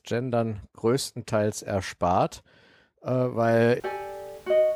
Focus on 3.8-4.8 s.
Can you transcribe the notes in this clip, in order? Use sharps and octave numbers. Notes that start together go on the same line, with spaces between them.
G4 A4 D5 G#5
F#4 D#5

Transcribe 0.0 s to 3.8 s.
Gendern größtenteils erspart, äh, weil